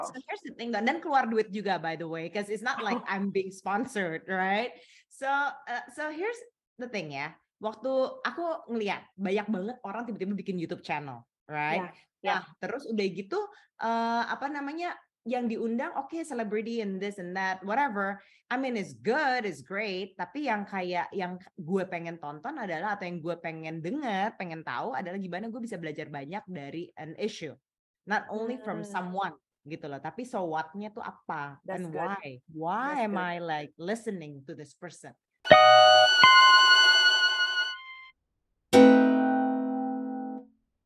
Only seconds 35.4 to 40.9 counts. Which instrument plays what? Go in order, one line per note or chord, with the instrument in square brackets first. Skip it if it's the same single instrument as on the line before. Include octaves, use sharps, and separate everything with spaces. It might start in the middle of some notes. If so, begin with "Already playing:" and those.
[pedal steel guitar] D#5 F#5 D#6 [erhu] F#6
[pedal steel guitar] C6
[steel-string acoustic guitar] A3 C4 D#4 B4 F#5 G5